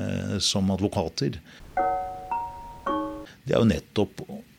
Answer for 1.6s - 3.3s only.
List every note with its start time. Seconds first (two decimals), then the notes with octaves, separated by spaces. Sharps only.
1.77 E4 A#4 C#5 F#5
2.31 A#5
2.86 D#4 G#4 C#5 C#6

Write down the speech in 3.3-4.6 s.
Det er jo nettopp